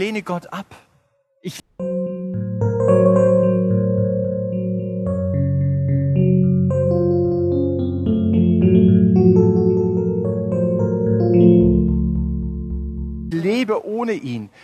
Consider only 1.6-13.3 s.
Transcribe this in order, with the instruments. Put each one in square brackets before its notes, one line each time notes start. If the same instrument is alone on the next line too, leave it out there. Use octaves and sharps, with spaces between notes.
[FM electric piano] F#3 C5
F#3
A2
A2 A#4
C5
F#3 C#5
C#5
F#3 C5
F#3
A2
A2
A2
F#3
F#3
F#2 C#5
C#3
C#3
C#3
F#3
F#2
F#3 C5
F4
F#2
F4
F#2
F4
F#2 C#4
F#2 C4
F#2 A3
F3 A3
A2 F#3
A3
A2
F3 F#4
A4
A2
F#4
F3
A4
F3 A#4
A2 C#5
F3 C5
A2 A#4
A2
F4
F3
A3
C#2
C#2
C#2
C#2
C#2
C#2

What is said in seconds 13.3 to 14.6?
lebe ohne ihn.